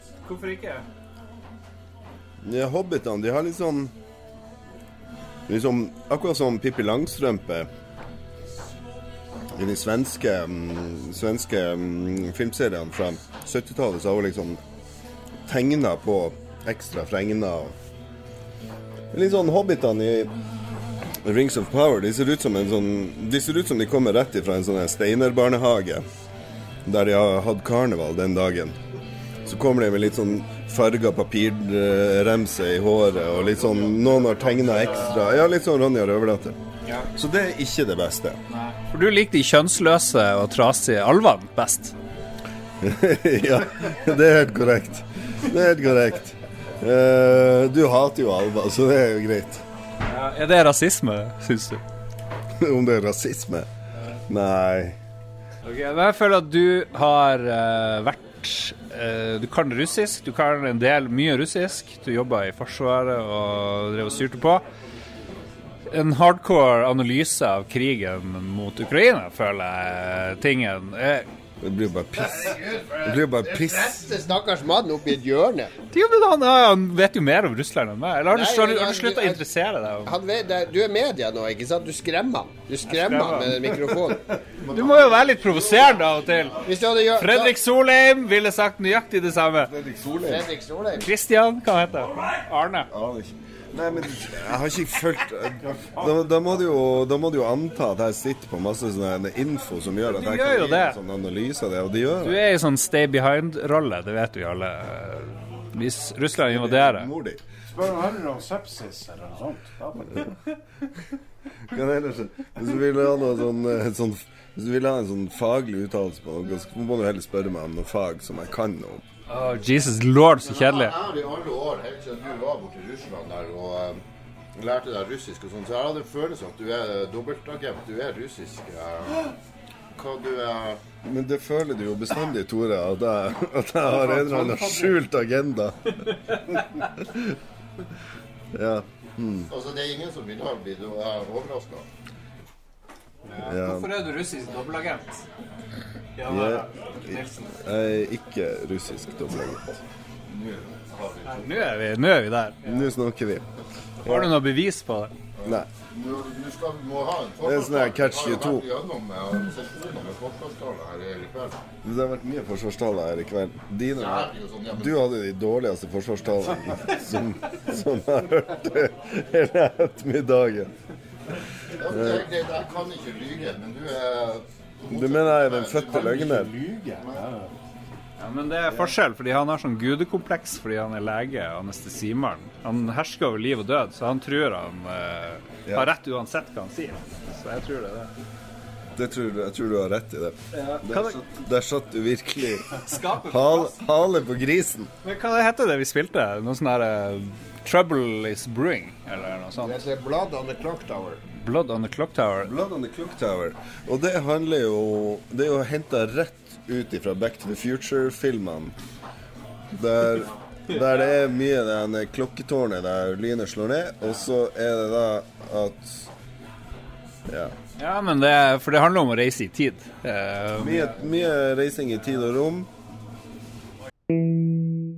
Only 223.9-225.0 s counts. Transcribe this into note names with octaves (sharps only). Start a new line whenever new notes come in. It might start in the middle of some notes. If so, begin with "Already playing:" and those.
E3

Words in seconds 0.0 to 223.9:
Hvorfor ikke? Ja, Hobbitene de har litt sånn Liksom Akkurat som Pippi Langstrømpe i de svenske, mm, svenske mm, filmseriene fra 70-tallet, så har hun liksom tegna på ekstra fregner. Litt sånn Hobbitene i Rings of Power, de ser ut som, en sånn, de, ser ut som de kommer rett ifra en sånn steinerbarnehage, der de har hatt karneval den dagen. Så kommer de med litt sånn farga papirremse i håret, og litt sånn Noen har tegna ekstra. Ja, litt sånn Ronja Røverdatter. Ja. Så det er ikke det beste. For du liker de kjønnsløse og trasige alvene best. ja, det er helt korrekt. Det er helt korrekt. Uh, du hater jo alver, så det er jo greit. Ja, er det rasisme, syns du? Om det er rasisme? Nei. Ok, men jeg føler at du har uh, vært Du kan russisk, du kan en del mye russisk. Du jobba i Forsvaret og drev og styrte på. En hardcore analyse av krigen mot Ukraina, føler jeg tingen er Det blir jo bare piss. Det blir jo bare piss. Den stakkars mannen oppi i et hjørne. Men han, han vet jo mer om Russland enn meg. Eller har du, du, slutta å interessere deg? Han vet, du er media nå, ikke sant? Du skremmer han. Du skremmer han med den mikrofonen. Du må jo være litt provoserende av og til. Hvis du hadde gjort Fredrik Solheim ville sagt nøyaktig det samme. Fredrik Solheim. Kristian, hva heter han? Arne. Arne. Nei, men jeg har ikke fulgt da, da, må du jo, da må du jo anta at jeg sitter på masse sånn info som gjør at jeg gjør kan gi en sånn analyse av det, og det gjør Du er i sånn stay behind-rolle, det vet vi alle. Hvis Russland invaderer. Spør om heller om sepsis eller noe sånt. Kan jeg ellers, hvis du vil ha noe sånn, eh, sånn Hvis du vil ha en sånn faglig uttalelse på noe, så må du heller spørre meg om noe fag som jeg kan noe om. Åh, Jesus lord, så kjedelig. Jeg har i alle år, helt siden du var borte i Russland der og eh, lærte deg russisk og sånn, så jeg hadde en følelse av at du er dobbeltagent. Du er russisk. eh, hva du er Men det føler du jo bestandig, Tore, at jeg, at jeg har en eller annen skjult agenda. ja. Hmm. Altså, det er ingen som i dag blir overraska. Ja. Hvorfor er du russisk dobbeltagent? Ja, Jeg, jeg er ikke russisk dobbeltagent. Nå er vi, nå er vi der. Nå snakker vi. Har du noe bevis på det? Nei. Du, skal, må ha en Det er sånn her catch Har jo 22. vært gjennom eh. Det har vært mye forsvarstaler her i kveld. Dine, sånn, du hadde de dårligste forsvarstalene som, som jeg har hørt hele ettermiddagen. Ja, men det kan ikke lyge, men du er Du mener jeg er den fødte løgner? Ja, men det er forskjell, fordi han har sånn gudekompleks fordi han er lege og anestesimann. Han hersker over liv og død, så han tror han eh, har rett uansett hva han sier. Så jeg tror det er det. Det tror du, jeg tror du har rett i det. Ja, Der hva- satt, der satt du virkelig Skapet på hale, hale på grisen. Men hva heter det vi spilte? Noe sånn her eh, Trouble is brewing, eller noe sånt? Det heter Blood on the Clock Tower. Blood on the Clock Tower. Blood on the Clock Tower. Og det handler jo Det er jo henta rett ut ifra Back to the Future-filmene. Der, der det er mye det klokketårnet der lynet slår ned, og så er det da at Ja. Ja, men det, for det handler om å reise i tid. Eh, Mye, mye reising i tid og rom.